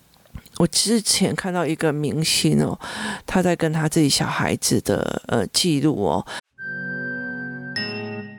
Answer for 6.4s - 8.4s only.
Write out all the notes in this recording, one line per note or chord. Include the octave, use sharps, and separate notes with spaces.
C#3 F#3 B3 G6
A2 G#3 A#6